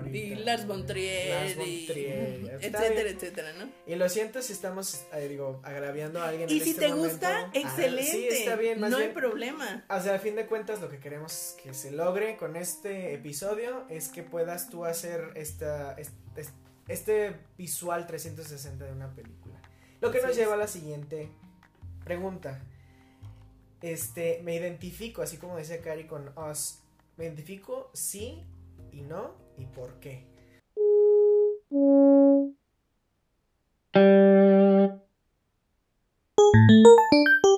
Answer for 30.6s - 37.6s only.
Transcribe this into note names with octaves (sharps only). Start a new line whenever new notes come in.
G#4
C#4
G3
G#4
A2
A3
A#4
A5
D4
G6
G4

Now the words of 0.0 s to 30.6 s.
ahorita. Y Lars von Trier, Lars von Trier, etcétera, bien. etcétera, ¿no? Y lo siento si estamos, eh, digo, agraviando a alguien Y en si este te gusta. Ah, excelente. sí, está bien, más no hay problema. O sea, a fin de cuentas, lo que queremos que se logre con este episodio es que puedas tú hacer esta, es- es- este visual 360 de una película. Lo que nos lleva a la siguiente pregunta. Este, me identifico, así como decía Cari con Us, me identifico sí y no y por qué.